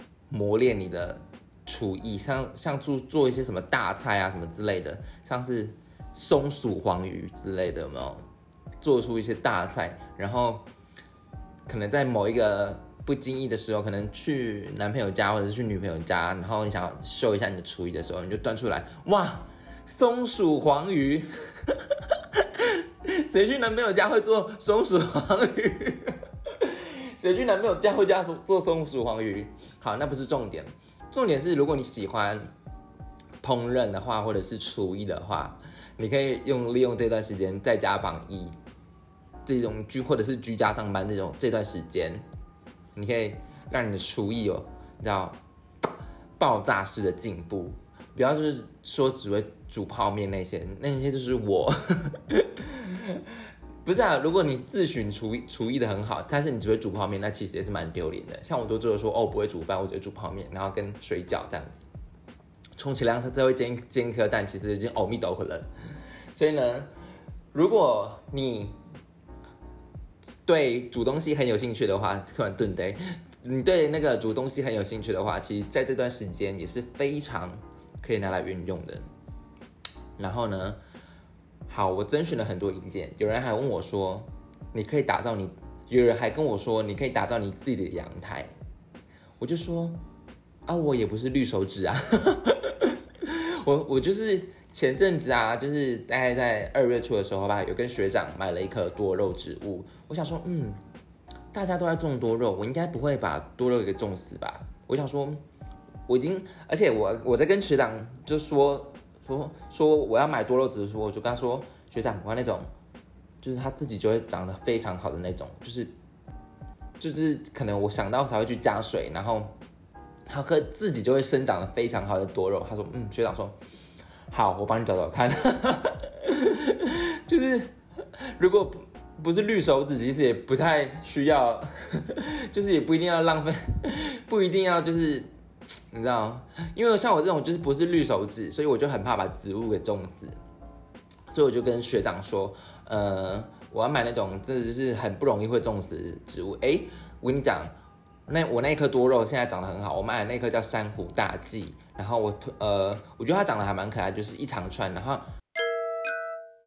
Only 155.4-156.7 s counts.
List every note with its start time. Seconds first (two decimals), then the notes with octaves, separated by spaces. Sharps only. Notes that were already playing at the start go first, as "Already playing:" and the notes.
155.56 A#4 E5 G#6 C7
156.05 F#6 G6 D#7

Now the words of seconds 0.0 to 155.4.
磨练你的。厨艺像像做做一些什么大菜啊什么之类的，像是松鼠黄鱼之类的，有没有做出一些大菜？然后可能在某一个不经意的时候，可能去男朋友家或者是去女朋友家，然后你想要秀一下你的厨艺的时候，你就端出来，哇，松鼠黄鱼！谁去男朋友家会做松鼠黄鱼？谁去男朋友家会家做松鼠黄鱼？好，那不是重点。重点是，如果你喜欢烹饪的话，或者是厨艺的话，你可以用利用这段时间在家榜一，这种居或者是居家上班这种这段时间，你可以让你的厨艺有你知道爆炸式的进步。不要就是说只会煮泡面那些，那些就是我。不是啊，如果你自诩厨艺厨艺的很好，但是你只会煮泡面，那其实也是蛮丢脸的。像我都只有说哦，不会煮饭，我只会煮泡面，然后跟水饺这样子，充其量他再会煎煎颗蛋，其实已经欧米斗了。所以呢，如果你对煮东西很有兴趣的话，突然顿呆，你对那个煮东西很有兴趣的话，其实在这段时间也是非常可以拿来运用的。然后呢？好，我征询了很多意见，有人还问我说，你可以打造你，有人还跟我说，你可以打造你自己的阳台，我就说，啊，我也不是绿手指啊，我我就是前阵子啊，就是大概在二月初的时候吧，有跟学长买了一棵多肉植物，我想说，嗯，大家都在种多肉，我应该不会把多肉给种死吧？我想说，我已经，而且我我在跟学长就说。说说我要买多肉植物，我就跟他说学长，我要那种，就是它自己就会长得非常好的那种，就是就是可能我想到才会去加水，然后它可自己就会生长的非常好的多肉。他说嗯，学长说好，我帮你找找看。就是如果不是绿手指，其实也不太需要，就是也不一定要浪费，不一定要就是。你知道，因为像我这种就是不是绿手指，所以我就很怕把植物给种死，所以我就跟学长说，呃，我要买那种真的是很不容易会种死的植物。哎，我跟你讲，那我那颗多肉现在长得很好，我买的那颗叫珊瑚大戟，然后我呃，我觉得它长得还蛮可爱，就是一长串，然后